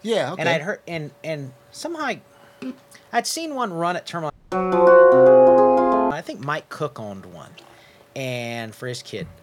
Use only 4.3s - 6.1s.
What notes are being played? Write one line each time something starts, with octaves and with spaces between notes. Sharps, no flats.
F#3
F3
F#4
C3
G#4
F4
G#4
F4
A3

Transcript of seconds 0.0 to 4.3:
Yeah, okay. And. I'd heard and and somehow I, I'd seen one run at Terminal.